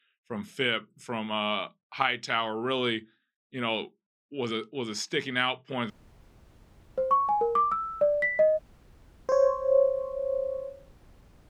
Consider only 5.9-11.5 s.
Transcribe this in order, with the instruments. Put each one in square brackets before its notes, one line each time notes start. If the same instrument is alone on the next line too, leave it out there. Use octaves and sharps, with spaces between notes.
[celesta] C5
C#6
G#5
A#4
D6
E6
D5
B6
D#5
[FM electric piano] C5 C#5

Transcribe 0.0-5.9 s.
from Fipp, from uh, Hightower, really, you know, was a was a sticking out point.